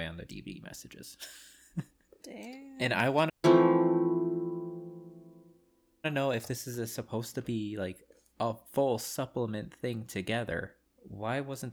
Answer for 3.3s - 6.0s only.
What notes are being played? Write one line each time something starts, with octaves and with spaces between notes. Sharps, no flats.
E3 F3 A3 C4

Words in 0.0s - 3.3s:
way on the DVD messages. Damn. and I want